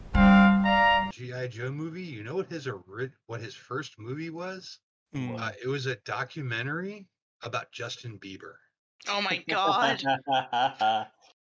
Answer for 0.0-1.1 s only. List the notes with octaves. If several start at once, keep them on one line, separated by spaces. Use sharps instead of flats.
G3 C4 D4 F5
D5 F5 A#5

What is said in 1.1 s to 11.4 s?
GI Joe movie, you know what his ori- what his first movie was? Mm. Uh, it was a documentary about Justin Bieber. Oh my god.